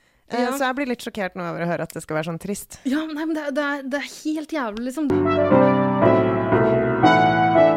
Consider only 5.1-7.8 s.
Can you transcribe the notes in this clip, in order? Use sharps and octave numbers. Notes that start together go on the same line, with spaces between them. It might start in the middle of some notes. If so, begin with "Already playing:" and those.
Already playing: G1 G2 F#3
E5
D5
C3 G3 D4 C5
D5
B1 A2 F#3 C4 E4 E5
C2 B2 A3
B1 A2 E3 A3 E4 F#5
E3 A3 D4 E5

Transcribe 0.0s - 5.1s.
Eh, Ja. Så jeg blir litt sjokkert nå over å høre at det skal være sånn trist. Ja, men, nei, men det, er, det, er, det er helt jævlig, liksom.